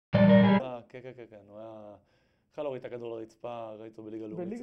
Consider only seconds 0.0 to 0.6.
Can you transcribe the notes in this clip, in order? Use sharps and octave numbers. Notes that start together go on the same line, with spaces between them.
A#2 G3 D5
A#4
G3 G#4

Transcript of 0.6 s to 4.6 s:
אה, כן, כן, כן, כן. הוא היה... יכול להוריד את הכדור לרצפה, ראיתי אותו בליגה לאומית.